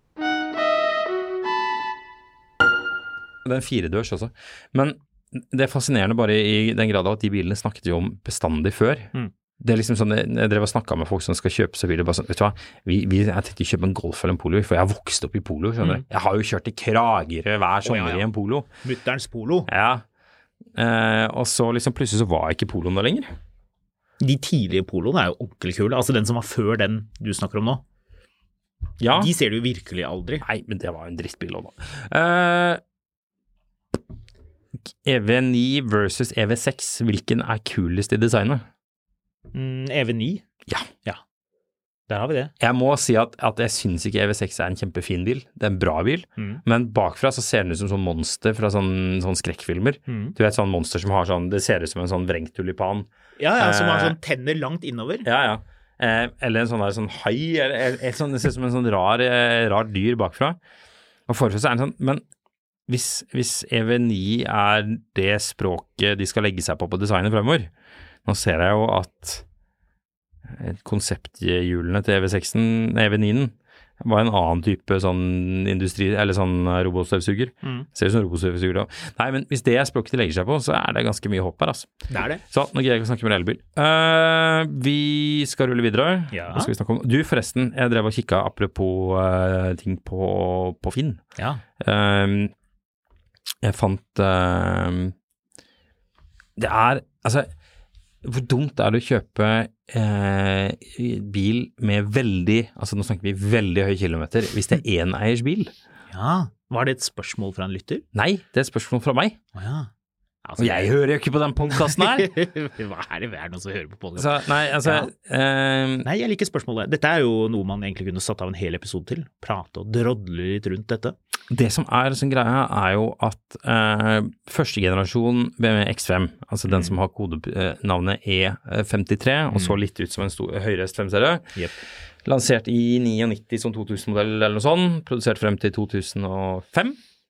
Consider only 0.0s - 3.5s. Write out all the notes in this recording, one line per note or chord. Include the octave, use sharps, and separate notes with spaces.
D#4 F#5
D#5 E5
F#4
A5 B5
F6